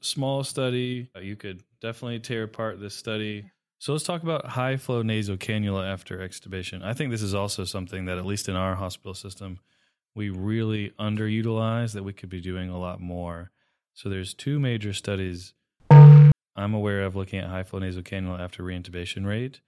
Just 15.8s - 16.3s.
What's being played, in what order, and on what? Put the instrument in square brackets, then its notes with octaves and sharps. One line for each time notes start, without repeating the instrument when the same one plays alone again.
[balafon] D3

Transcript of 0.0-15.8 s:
Small study. Uh, you could definitely tear apart this study. So let's talk about high flow nasal cannula after extubation. I think this is also something that, at least in our hospital system, we really underutilize that we could be doing a lot more. So there's two major studies